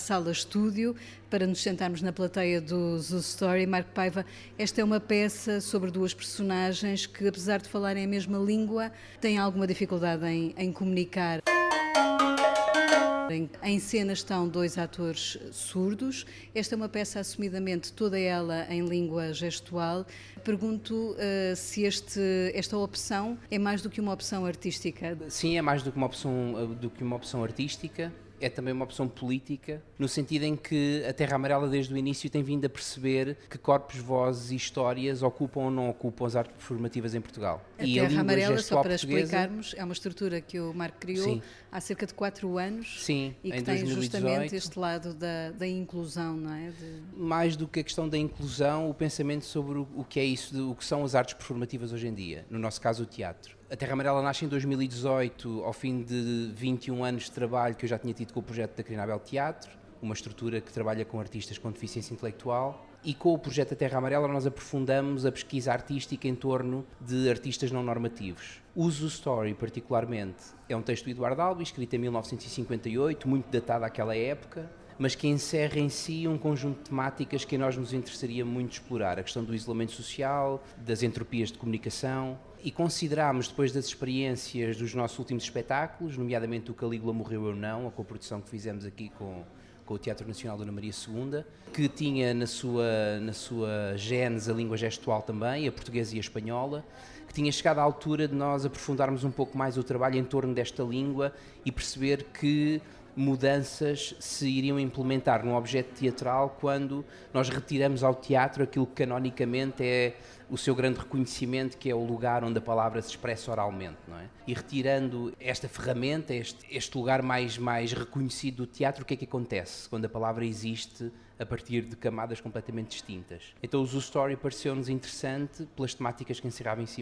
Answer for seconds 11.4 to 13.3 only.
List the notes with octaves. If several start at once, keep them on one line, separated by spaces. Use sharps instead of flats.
F4 D#5
D#4 A#5
C#4 D#5
C#4 D#6
C#4
D#5
C#4
D#5
D#4
D#4
C#4 D#5